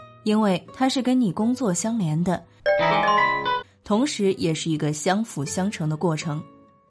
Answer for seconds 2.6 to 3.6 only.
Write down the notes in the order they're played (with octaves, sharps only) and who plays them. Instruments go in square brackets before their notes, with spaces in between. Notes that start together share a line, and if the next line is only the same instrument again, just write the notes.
[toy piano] D5 G5
[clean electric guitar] E3 D#4 E4
[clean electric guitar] G#3 [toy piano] G#4 G5 G#5
[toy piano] D#5 C6
[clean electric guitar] C#2 B5
B4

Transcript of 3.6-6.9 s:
同时也是一个相辅相成的过程。